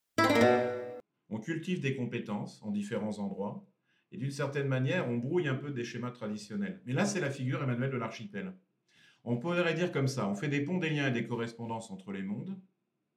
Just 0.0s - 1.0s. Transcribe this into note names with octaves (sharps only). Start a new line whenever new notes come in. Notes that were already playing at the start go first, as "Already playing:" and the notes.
E4
C4
D4
A#3
B2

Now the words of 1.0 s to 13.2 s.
on cultive des compétences en différents endroits, et d'une certaine manière, on brouille un peu des schémas traditionnels. Mais là, c'est la figure, Emmanuel, de l'archipel. On pourrait dire comme ça, on fait des ponts, des liens et des correspondances entre les mondes,